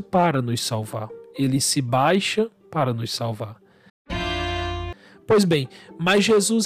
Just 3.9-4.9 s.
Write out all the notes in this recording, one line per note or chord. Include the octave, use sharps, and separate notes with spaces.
A1 F2 D4 E4 F4 G6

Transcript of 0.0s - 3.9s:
para nos salvar. Ele se baixa para nos salvar.